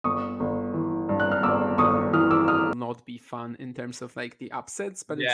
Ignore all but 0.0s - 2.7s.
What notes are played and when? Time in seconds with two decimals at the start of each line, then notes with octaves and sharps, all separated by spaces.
0.04 G1 C#6 D#6
0.40 G1
0.74 E3
1.09 G2
1.20 F#6
1.32 F6
1.43 G1 D6 E6
1.78 G1 C#6 D#6
2.13 E3 D#6 F6
2.31 D6 E6
2.48 D#6 F6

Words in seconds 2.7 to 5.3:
not be fun in terms of like the upsets, but it